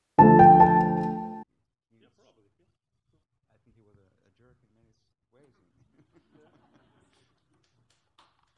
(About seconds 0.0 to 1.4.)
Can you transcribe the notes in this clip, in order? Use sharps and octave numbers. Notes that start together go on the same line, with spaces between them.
D3 F3 A3 A5
G5
A5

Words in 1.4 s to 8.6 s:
he- Yeah, probably. Yeah. I think he was a, a jerk in many ways.